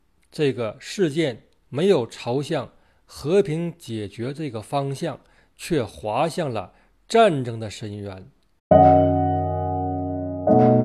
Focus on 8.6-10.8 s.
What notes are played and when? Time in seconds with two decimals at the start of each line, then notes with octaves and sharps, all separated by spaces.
8.71 F#2 D#3 F#3 C#4 D#5 F#5
10.47 B2 F#3 A3 D#4 D#5 F#5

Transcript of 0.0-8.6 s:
这个事件没有朝向和平解决这个方向，却滑向了战争的深渊，